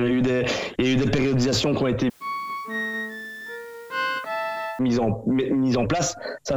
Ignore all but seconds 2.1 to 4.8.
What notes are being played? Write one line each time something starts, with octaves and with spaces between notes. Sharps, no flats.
C#6
A3 A#6
A6
A#4
C5 F#6
E5 A5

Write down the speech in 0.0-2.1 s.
il y a eu des, il y a eu des périodisations qui ont été